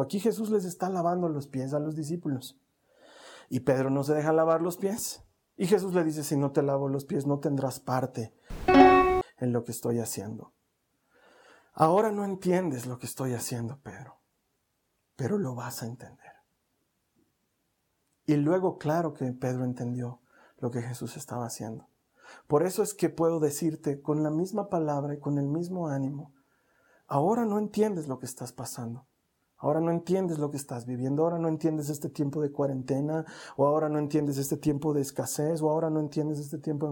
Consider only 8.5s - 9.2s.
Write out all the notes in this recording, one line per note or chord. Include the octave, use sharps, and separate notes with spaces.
F#4
C#4
F#4